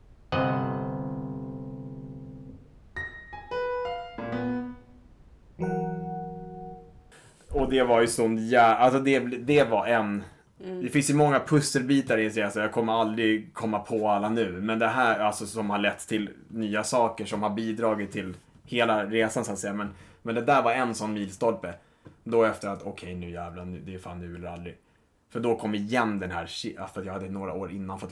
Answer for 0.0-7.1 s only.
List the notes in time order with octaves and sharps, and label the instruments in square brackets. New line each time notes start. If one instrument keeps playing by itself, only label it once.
[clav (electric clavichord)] G1 C3 C5 D#5 F#5
[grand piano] A#6
G#5
B4
F5
A#2
B3
[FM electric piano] E3 F#3 A#4 F#5